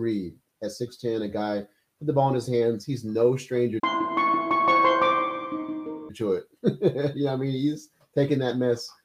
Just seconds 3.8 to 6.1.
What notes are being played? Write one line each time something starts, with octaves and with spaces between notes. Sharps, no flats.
E4 C6
E4
E4 C#6
E4
E4 C#6
C5 C#6
C5 C6
C5 D6
D#4
D#4
D#4
D#4
A#4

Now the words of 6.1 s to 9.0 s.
to it. you know, I mean, he's taking that mess